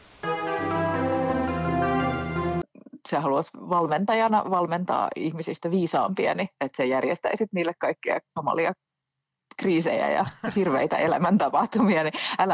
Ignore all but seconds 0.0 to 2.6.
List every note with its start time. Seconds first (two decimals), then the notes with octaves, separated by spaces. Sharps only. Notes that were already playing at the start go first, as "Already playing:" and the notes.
0.23 E3 G#4
0.47 G4
0.58 G2
0.71 E4
0.94 E3 C4
1.12 C4
1.29 E2 C4
1.47 F4
1.65 C3 F4
1.82 G4
2.00 E2 F5
2.35 F3 F4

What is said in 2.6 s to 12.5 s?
sä haluat valmentajana valmentaa ihmisistä viisaampia, niin että sä järjestäisit niille kaikkia kamalia kriisejä ja hirveitä elämäntapahtumia, niin älä,